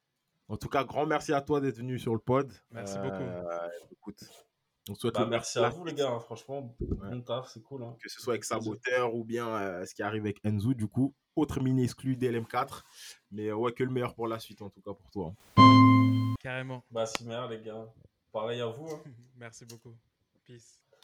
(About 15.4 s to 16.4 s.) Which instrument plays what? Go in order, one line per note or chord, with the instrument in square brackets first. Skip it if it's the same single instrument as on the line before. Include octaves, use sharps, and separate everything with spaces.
[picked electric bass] A2 A3 C4 [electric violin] C6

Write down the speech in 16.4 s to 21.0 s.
Carrément. Bah, si merde, les gars. Pareil à vous. Hein. Merci beaucoup. Peace.